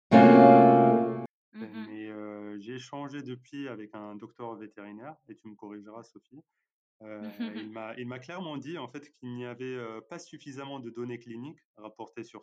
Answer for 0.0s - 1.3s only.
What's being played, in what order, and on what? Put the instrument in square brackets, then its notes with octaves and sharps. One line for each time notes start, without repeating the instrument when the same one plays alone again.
[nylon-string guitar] C3 A3 A#3 C#4 F4 F#4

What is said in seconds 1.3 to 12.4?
Mmh mais j'ai échangé depuis avec un docteur vétérinaire, et tu me corrigeras, Sophie. il m'a clairement dit en fait qu'il n'y avait pas suffisamment de données cliniques rapportées sur